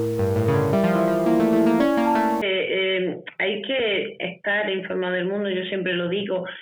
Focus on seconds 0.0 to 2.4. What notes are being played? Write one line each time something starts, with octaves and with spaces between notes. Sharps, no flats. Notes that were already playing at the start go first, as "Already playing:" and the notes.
Already playing: A2 E4 A#4
G2 A#4
A2
C#3 A#4
D3
G3 E5
F3
E3 E5
F3
A#3 E4
A3
A3 E4
A#3
C#4 D5
A#3
A5
A3